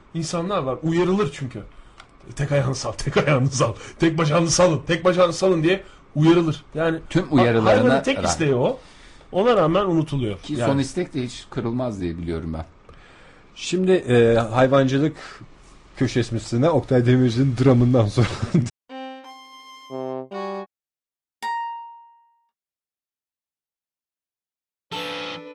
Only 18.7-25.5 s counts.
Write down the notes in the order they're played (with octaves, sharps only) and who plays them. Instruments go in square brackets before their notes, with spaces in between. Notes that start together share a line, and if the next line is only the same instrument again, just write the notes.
[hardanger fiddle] C4
C6
[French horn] C3
[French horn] G3 [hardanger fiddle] F#4 G#5
[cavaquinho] A#5
[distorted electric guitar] F3 C#4 [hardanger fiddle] D4 B4 [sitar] A4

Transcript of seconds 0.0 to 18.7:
insanlar var. Uyarılır çünkü. Tek ayağını sal, tek ayağını sal, tek bacağını salın, tek bacağını salın diye uyarılır. Yani Tüm uyarılarına hayvanın tek rağmen. isteği o. Ona rağmen unutuluyor. Ki Yani son istek de hiç kırılmaz diye biliyorum ben. Şimdi e, hayvancılık köşesine Oktay Demirci'nin dramından sonra